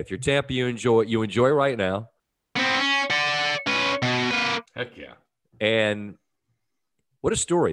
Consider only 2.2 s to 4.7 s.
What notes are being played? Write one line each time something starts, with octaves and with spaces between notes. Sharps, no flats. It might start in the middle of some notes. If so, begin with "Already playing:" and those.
B3 C4
C#4
D5 F#5
C#4 B4
B2
A#3 B4